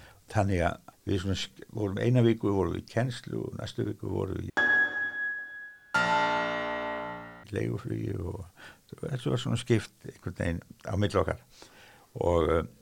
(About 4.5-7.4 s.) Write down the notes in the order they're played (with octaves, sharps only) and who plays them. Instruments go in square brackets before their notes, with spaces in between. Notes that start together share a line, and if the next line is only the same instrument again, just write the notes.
[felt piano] G#6
[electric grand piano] A#1 A5 F6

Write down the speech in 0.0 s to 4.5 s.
Þannig að við vorum eina viku vorum við í kennslu og næstu viku vorum við